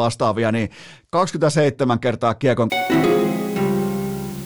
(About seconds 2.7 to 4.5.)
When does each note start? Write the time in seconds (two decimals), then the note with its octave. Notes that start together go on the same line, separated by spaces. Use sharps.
2.72 C#5 F#5
2.90 D#3 C4 E4 F#4
3.04 F3 G#3 F4 G#4
3.56 C#2 G3